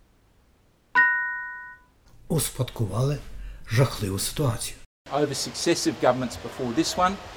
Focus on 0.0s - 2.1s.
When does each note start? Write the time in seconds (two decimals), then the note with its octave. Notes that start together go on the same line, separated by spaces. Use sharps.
0.95 B5 F#6 A#6